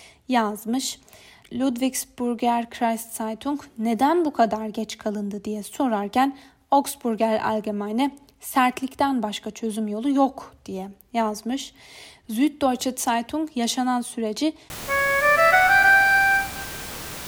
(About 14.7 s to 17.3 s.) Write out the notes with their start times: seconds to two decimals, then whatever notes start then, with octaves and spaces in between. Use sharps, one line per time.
14.88 C#5
15.21 D5
15.37 E5
15.53 F#5
15.69 G5
15.84 G5